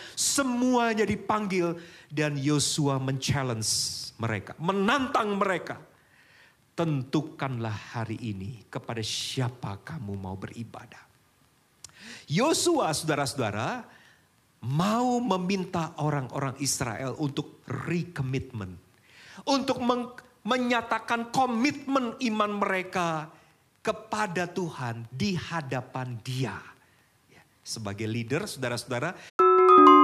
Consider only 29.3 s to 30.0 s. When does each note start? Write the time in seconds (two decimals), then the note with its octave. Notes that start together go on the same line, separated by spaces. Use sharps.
29.39 F#4 E6
29.58 F#4
29.69 D#6
29.78 D4
29.87 C6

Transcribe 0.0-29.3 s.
Semuanya dipanggil. Dan Yosua men-challenge mereka. Menantang mereka. Tentukanlah hari ini kepada siapa kamu mau beribadah. Yosua saudara-saudara mau meminta orang-orang Israel untuk recommitment. Untuk menyatakan komitmen iman mereka kepada Tuhan di hadapan dia. Ya, sebagai leader, saudara-saudara,